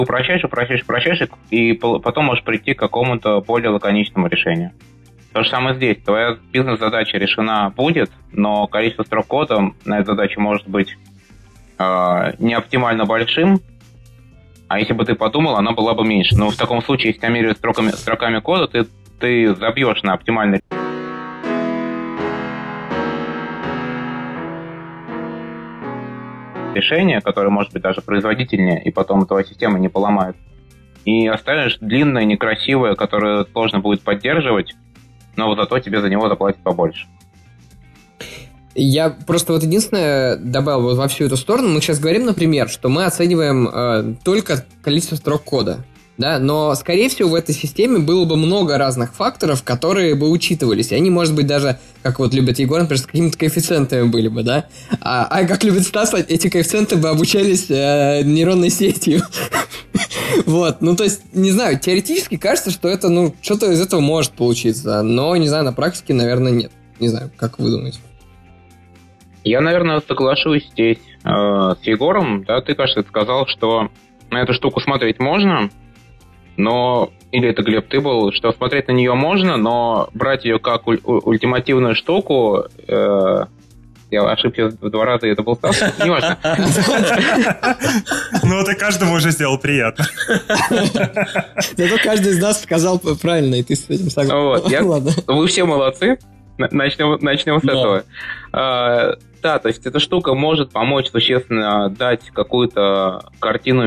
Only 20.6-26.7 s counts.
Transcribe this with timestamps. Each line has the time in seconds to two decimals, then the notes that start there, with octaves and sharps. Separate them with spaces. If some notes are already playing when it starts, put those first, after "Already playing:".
20.71 D#3 F#3 B3 F#4
21.43 E3 G#3 B3 E4
22.17 E2 C#3 E3 G#3
22.90 E2 D#3 F#3 A#3 C#4
23.63 E2 C#3 F#3 B3
24.36 F#2 C#3 E3
25.08 F#2 E3 A#3
25.82 B2 G#3 C#4
26.54 B2 F#3 C#4 E4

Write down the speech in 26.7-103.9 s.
решение, которое может быть даже производительнее, и потом твоя система не поломает. И оставишь длинное, некрасивое, которое сложно будет поддерживать, но зато тебе за него заплатят побольше. Я просто вот единственное добавил вот во всю эту сторону. Мы сейчас говорим, например, что мы оцениваем э, только количество строк кода. Да, но, скорее всего, в этой системе было бы много разных факторов, которые бы учитывались. И они, может быть, даже, как вот любят Егор, например, с какими-то коэффициентами были бы, да? А, а как любит Стас, эти коэффициенты бы обучались э, нейронной сетью. Вот, ну то есть, не знаю, теоретически кажется, что это, ну, что-то из этого может получиться, но, не знаю, на практике, наверное, нет. Не знаю, как вы думаете? Я, наверное, соглашусь здесь э, с Егором. Да, ты, кажется, сказал, что на эту штуку смотреть можно, но или это Глеб, ты был, что смотреть на нее можно, но брать ее как уль- ультимативную штуку, э, я ошибся в два раза, это был Стас, не важно. Ну, это каждому уже сделал приятно. Зато каждый из нас сказал правильно, и ты с этим согласен. Вы все молодцы. Начнем, начнем с этого. А, да, то есть эта штука может помочь существенно дать какую-то картину